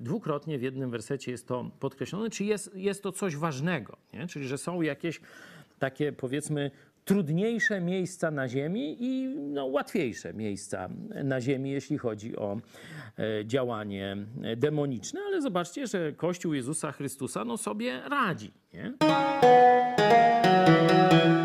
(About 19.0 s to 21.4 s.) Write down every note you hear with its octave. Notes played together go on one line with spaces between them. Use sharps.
D#4
C#4
B3
G#3
A#3
F#3
E3
F#3
E3